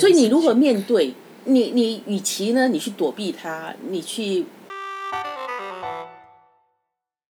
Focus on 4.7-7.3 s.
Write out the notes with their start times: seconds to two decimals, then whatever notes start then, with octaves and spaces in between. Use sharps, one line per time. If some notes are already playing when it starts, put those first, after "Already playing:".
Already playing: G4
5.12 G4 F#5 A5
5.24 D4
5.36 C4
5.47 B3
5.59 G3
5.71 F#3
5.83 E3 F#5 A5